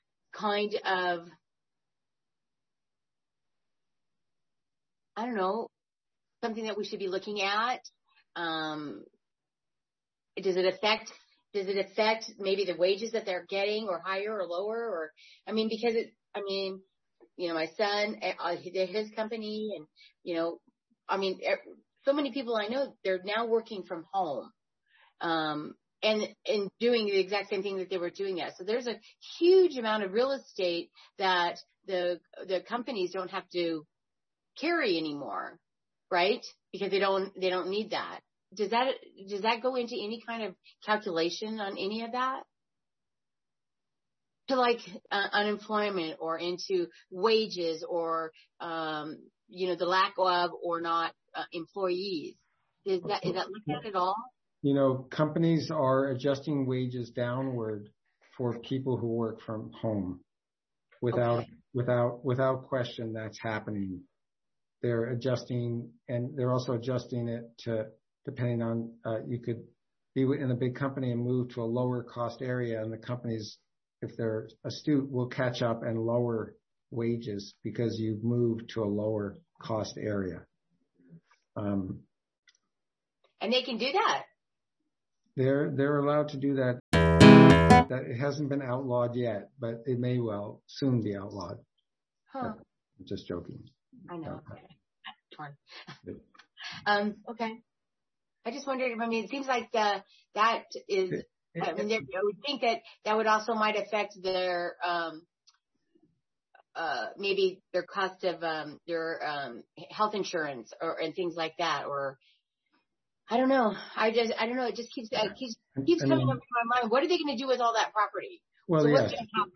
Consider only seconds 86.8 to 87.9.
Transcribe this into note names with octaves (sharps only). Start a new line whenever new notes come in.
E2
C3 E3 G#3
E2
B3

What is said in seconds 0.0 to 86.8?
kind of, I don't know, something that we should be looking at? Um, does it affect does it affect maybe the wages that they're getting or higher or lower or I mean because it I mean you know, my son, eh, uh, his company and, you know, I mean, so many people I know, they're now working from home. Um, and, and doing the exact same thing that they were doing at. So there's a huge amount of real estate that the, the companies don't have to carry anymore, right? Because they don't, they don't need that. Does that, does that go into any kind of calculation on any of that? To like uh, unemployment or into wages or um, you know the lack of or not uh, employees. Is that is that looked at at all? You know, companies are adjusting wages downward for people who work from home. Without okay. without without question, that's happening. They're adjusting, and they're also adjusting it to depending on uh, you could be in a big company and move to a lower cost area, and the company's if they're astute, will catch up and lower wages because you've moved to a lower cost area. Um, and they can do that. They're they're allowed to do that.